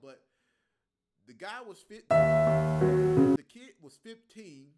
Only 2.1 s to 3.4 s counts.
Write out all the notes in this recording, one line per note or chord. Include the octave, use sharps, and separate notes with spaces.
D#2 E5
D#2
F#3
C#3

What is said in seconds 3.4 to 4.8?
The kid was 15,